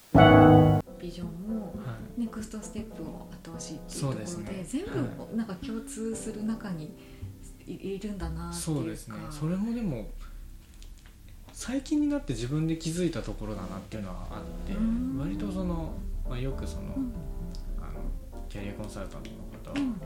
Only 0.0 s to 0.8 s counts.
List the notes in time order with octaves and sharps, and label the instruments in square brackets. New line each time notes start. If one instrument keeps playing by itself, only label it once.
[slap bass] G#1 D#2 A2 [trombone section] D#3 B3 [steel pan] C#4 E5 F#5